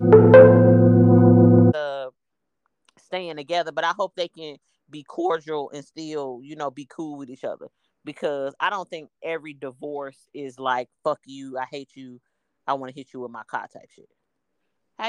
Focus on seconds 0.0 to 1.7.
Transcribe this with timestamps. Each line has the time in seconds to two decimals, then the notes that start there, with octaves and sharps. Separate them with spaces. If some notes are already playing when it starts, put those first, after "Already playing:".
Already playing: A2 F3 B3
0.13 A4
0.34 C5